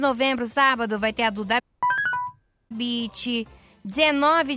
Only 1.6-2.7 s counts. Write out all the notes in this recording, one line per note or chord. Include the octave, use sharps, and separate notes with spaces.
B5
G6
G#6
F#6
B5